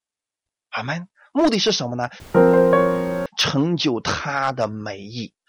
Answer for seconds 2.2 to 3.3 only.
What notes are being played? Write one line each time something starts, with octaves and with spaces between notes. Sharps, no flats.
F3 C4 A#4
C5
C#5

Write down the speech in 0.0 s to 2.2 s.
阿门。目的是什么呢？